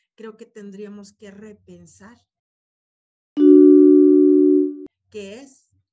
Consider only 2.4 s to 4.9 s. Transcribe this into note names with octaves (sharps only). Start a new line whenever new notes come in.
D4 F#4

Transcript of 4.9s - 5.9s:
qué es